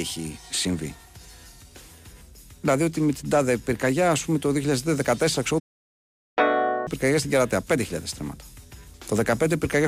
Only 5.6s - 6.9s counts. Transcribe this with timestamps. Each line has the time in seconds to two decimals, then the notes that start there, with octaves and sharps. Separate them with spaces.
6.38 B2 A3 D4 F#4